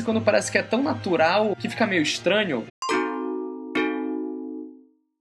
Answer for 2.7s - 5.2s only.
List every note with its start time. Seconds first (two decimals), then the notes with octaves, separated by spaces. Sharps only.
2.82 C6
2.89 C4 D#4 F#4 A4 A#5 D6
3.75 C4 D#4 F#4 A4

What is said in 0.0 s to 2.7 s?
em quando parece que é tão natural que fica meio estranho.